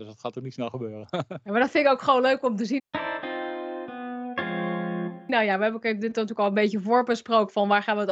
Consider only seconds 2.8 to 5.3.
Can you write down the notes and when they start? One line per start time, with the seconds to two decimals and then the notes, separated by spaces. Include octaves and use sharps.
2.95 D#4 E4 A4 C5 D5
3.23 C4 D#4 F4
3.88 B3
4.38 F3 G#3 C4 F4 C#5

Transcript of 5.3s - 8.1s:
Nou ja, we hebben dit natuurlijk al een beetje voorbesproken van waar gaan we het